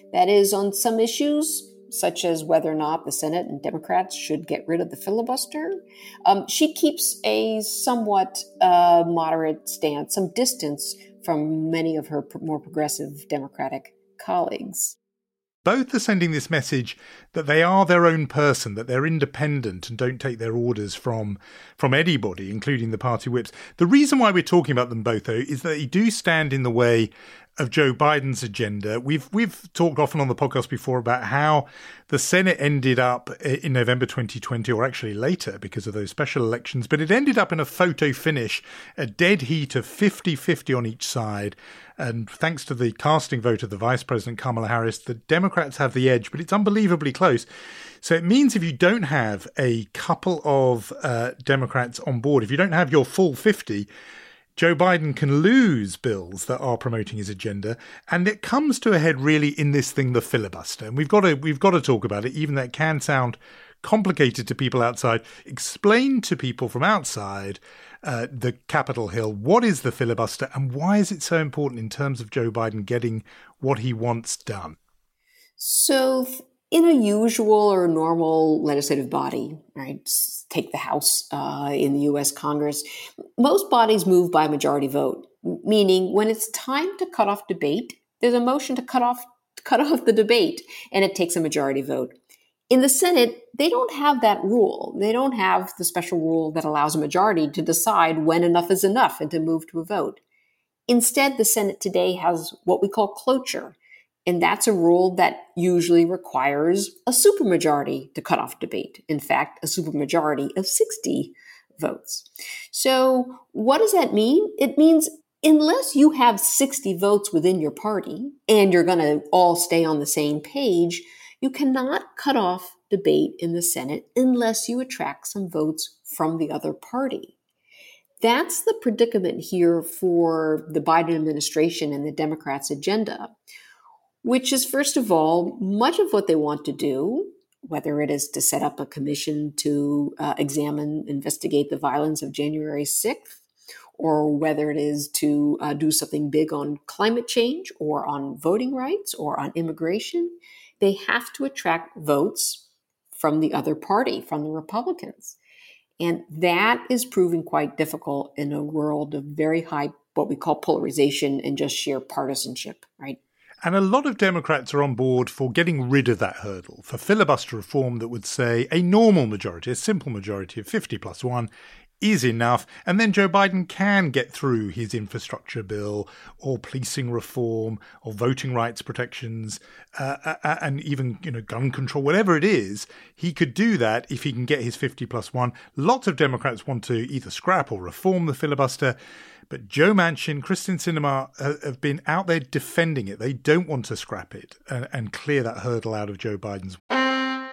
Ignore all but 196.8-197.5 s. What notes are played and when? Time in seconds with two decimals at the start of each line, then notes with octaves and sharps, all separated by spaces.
196.90 C4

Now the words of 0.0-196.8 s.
That is, on some issues, such as whether or not the Senate and Democrats should get rid of the filibuster. Um, she keeps a somewhat uh, moderate stance, some distance from many of her more progressive Democratic colleagues. Both are sending this message that they are their own person, that they're independent and don't take their orders from from anybody, including the party whips. The reason why we're talking about them both, though, is that they do stand in the way of Joe Biden's agenda. We've we've talked often on the podcast before about how the Senate ended up in November 2020, or actually later because of those special elections, but it ended up in a photo finish, a dead heat of 50-50 on each side. And thanks to the casting vote of the Vice President Kamala Harris, the Democrats have the edge, but it's unbelievably close. So it means if you don't have a couple of uh, Democrats on board, if you don't have your full 50, Joe Biden can lose bills that are promoting his agenda, and it comes to a head really in this thing, the filibuster. And we've got to we've got to talk about it, even though it can sound complicated to people outside. Explain to people from outside uh, the Capitol Hill what is the filibuster and why is it so important in terms of Joe Biden getting what he wants done. So in a usual or normal legislative body, right? Take the House uh, in the U.S. Congress. Most bodies move by majority vote, meaning when it's time to cut off debate, there's a motion to cut off cut off the debate, and it takes a majority vote. In the Senate, they don't have that rule. They don't have the special rule that allows a majority to decide when enough is enough and to move to a vote. Instead, the Senate today has what we call cloture and that's a rule that usually requires a supermajority to cut off debate. In fact, a supermajority of 60 votes. So, what does that mean? It means unless you have 60 votes within your party and you're going to all stay on the same page, you cannot cut off debate in the Senate unless you attract some votes from the other party. That's the predicament here for the Biden administration and the Democrats' agenda which is, first of all, much of what they want to do, whether it is to set up a commission to uh, examine, investigate the violence of January 6th, or whether it is to uh, do something big on climate change or on voting rights or on immigration, they have to attract votes from the other party, from the Republicans. And that is proving quite difficult in a world of very high, what we call polarization and just sheer partisanship, right? And a lot of Democrats are on board for getting rid of that hurdle, for filibuster reform that would say a normal majority, a simple majority of 50 plus one, is enough. And then Joe Biden can get through his infrastructure bill or policing reform or voting rights protections uh, uh, uh, and even, you know, gun control, whatever it is. He could do that if he can get his 50 plus one. Lots of Democrats want to either scrap or reform the filibuster. But Joe Manchin, Kyrsten Sinema have been out there defending it. They don't want to scrap it and, and clear that hurdle out of Joe Biden's